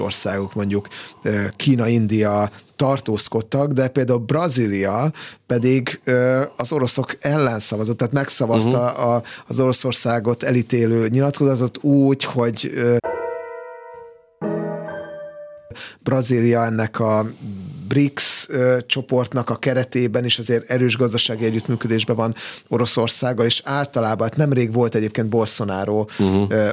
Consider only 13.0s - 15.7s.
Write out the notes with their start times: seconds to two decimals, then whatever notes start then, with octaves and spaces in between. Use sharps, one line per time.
13.04 A#4 B4 E5
14.41 E3 G#3 A#3 D5 D#5
14.88 D5 G6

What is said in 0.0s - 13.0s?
országok, mondjuk Kína, India, tartózkodtak, de például Brazília pedig az oroszok ellen szavazott, tehát megszavazta uh-huh. a, az Oroszországot elítélő nyilatkozatot úgy, hogy